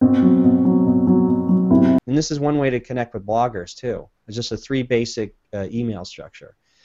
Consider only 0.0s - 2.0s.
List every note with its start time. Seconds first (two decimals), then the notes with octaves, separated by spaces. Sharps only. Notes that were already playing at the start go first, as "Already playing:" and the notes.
0.01 B2 C4
0.22 F#3
0.44 B2
0.65 F#3
0.87 B2
1.07 F#3
1.28 B2
1.49 F#3
1.71 C3 E4